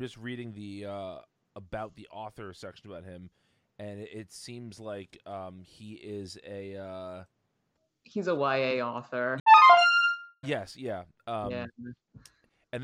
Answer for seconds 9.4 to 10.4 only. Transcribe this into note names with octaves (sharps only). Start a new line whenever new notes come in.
A5
D#6
C6
F5
F6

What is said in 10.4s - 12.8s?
yes, yeah, um, yeah. and